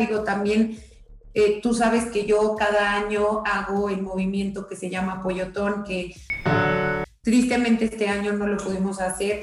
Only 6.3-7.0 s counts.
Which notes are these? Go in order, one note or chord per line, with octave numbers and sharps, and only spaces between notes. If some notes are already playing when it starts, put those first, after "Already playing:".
Already playing: C#7
D3 F#3 F#6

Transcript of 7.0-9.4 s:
tristemente este año no lo pudimos hacer.